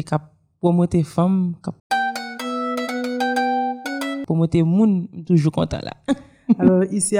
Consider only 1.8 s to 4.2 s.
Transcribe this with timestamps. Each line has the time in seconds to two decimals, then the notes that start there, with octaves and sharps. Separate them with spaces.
1.91 A#3 G5
2.16 F#5
2.39 B3 E5
2.77 E5
2.88 B3 F#5
3.04 F#5
3.20 G5
3.36 G5
3.85 C#4 F#5
4.01 E5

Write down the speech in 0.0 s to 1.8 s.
kap pomote fam, kap